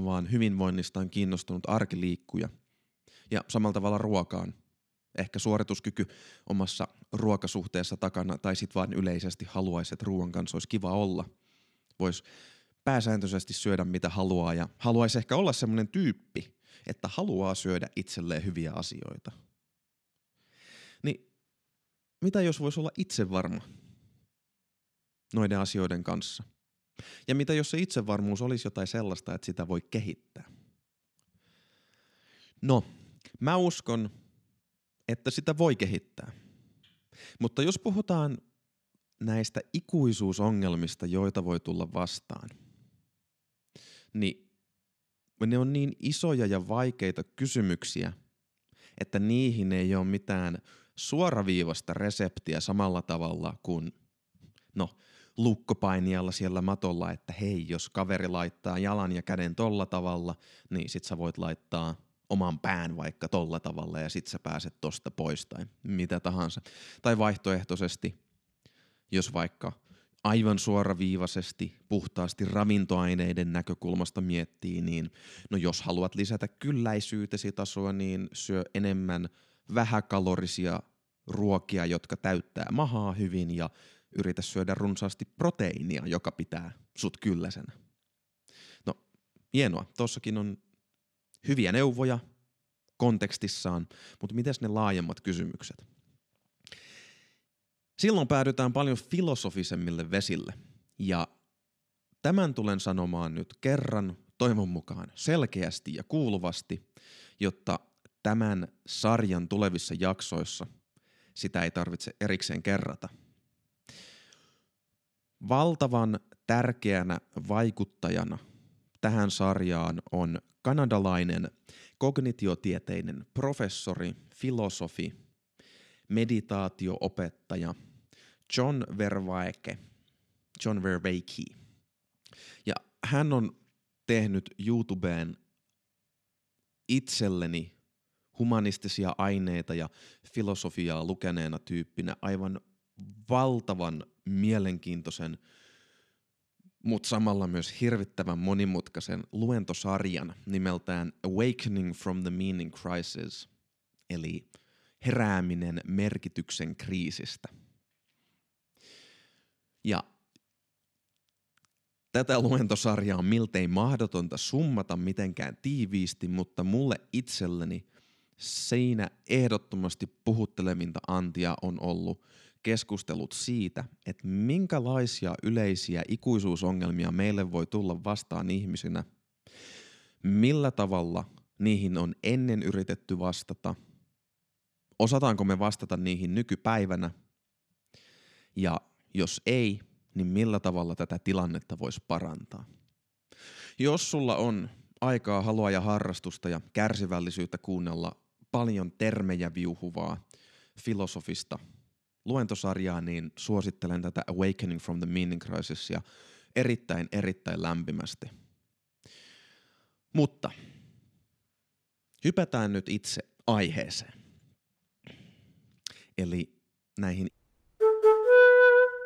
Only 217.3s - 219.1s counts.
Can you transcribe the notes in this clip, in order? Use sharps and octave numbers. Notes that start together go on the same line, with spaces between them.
A4
A4
B4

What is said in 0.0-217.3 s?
vaan hyvinvoinnistaan kiinnostunut arkiliikkuja. Ja samalla tavalla ruokaan. Ehkä suorituskyky omassa ruokasuhteessa takana tai sitten vaan yleisesti haluaisi, että ruoan kanssa olisi kiva olla. Voisi pääsääntöisesti syödä mitä haluaa ja haluaisi ehkä olla semmoinen tyyppi, että haluaa syödä itselleen hyviä asioita. Niin mitä jos voisi olla itse varma noiden asioiden kanssa? Ja mitä jos se itsevarmuus olisi jotain sellaista, että sitä voi kehittää? No, mä uskon, että sitä voi kehittää. Mutta jos puhutaan näistä ikuisuusongelmista, joita voi tulla vastaan, niin ne on niin isoja ja vaikeita kysymyksiä, että niihin ei ole mitään suoraviivasta reseptiä samalla tavalla kuin no, lukkopainijalla siellä matolla, että hei, jos kaveri laittaa jalan ja käden tolla tavalla, niin sit sä voit laittaa oman pään vaikka tolla tavalla ja sit sä pääset tosta pois tai mitä tahansa. Tai vaihtoehtoisesti, jos vaikka aivan suoraviivaisesti, puhtaasti ravintoaineiden näkökulmasta miettii, niin no jos haluat lisätä kylläisyytesi tasoa, niin syö enemmän vähäkalorisia ruokia, jotka täyttää mahaa hyvin ja yritä syödä runsaasti proteiinia, joka pitää sut kylläisenä. No, hienoa. Tossakin on hyviä neuvoja kontekstissaan, mutta miten ne laajemmat kysymykset? Silloin päädytään paljon filosofisemmille vesille ja tämän tulen sanomaan nyt kerran toivon mukaan selkeästi ja kuuluvasti, jotta tämän sarjan tulevissa jaksoissa sitä ei tarvitse erikseen kerrata. Valtavan tärkeänä vaikuttajana tähän sarjaan on kanadalainen kognitiotieteinen professori, filosofi, meditaatioopettaja John Vervaeke, John Vervaeke. Ja hän on tehnyt YouTubeen itselleni humanistisia aineita ja filosofiaa lukeneena tyyppinä aivan valtavan mielenkiintoisen, mutta samalla myös hirvittävän monimutkaisen luentosarjan nimeltään Awakening from the Meaning Crisis, eli herääminen merkityksen kriisistä. Ja Tätä luentosarjaa on miltei mahdotonta summata mitenkään tiiviisti, mutta mulle itselleni siinä ehdottomasti puhuttelevinta antia on ollut keskustelut siitä, että minkälaisia yleisiä ikuisuusongelmia meille voi tulla vastaan ihmisinä, millä tavalla niihin on ennen yritetty vastata, osataanko me vastata niihin nykypäivänä ja jos ei, niin millä tavalla tätä tilannetta voisi parantaa. Jos sulla on aikaa, halua ja harrastusta ja kärsivällisyyttä kuunnella paljon termejä viuhuvaa filosofista luentosarjaa, niin suosittelen tätä Awakening from the Meaning Crisisia erittäin, erittäin lämpimästi. Mutta hypätään nyt itse aiheeseen. Eli näihin